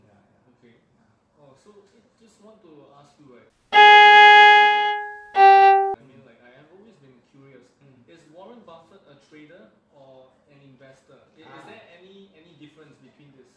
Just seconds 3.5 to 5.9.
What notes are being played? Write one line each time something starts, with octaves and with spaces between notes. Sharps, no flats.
G#4
G4